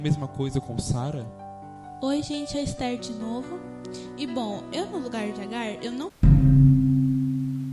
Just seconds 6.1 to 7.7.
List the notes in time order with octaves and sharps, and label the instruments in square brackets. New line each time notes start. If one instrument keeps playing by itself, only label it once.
[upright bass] C#3 C4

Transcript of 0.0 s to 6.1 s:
a mesma coisa com Sara? Oi, gente, é Esther de novo. E bom, eu no lugar de Agar, eu não